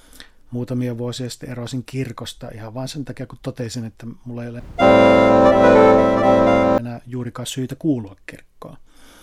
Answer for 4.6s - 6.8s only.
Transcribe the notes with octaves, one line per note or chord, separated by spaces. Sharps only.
A2 G3 C4 F5
D5
A2 G3 C4 E5
B4
A4
E5
D5
A2 G3 C4 E5
F5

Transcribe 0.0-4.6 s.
muutamia vuosia sitten erosin kirkosta ihan vain sen takia, kun totesin, että mulla ei ole